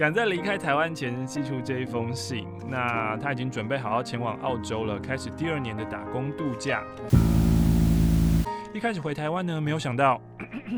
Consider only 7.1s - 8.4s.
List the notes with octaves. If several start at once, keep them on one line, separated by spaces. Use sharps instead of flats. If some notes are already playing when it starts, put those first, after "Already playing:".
A1 D#2 A#2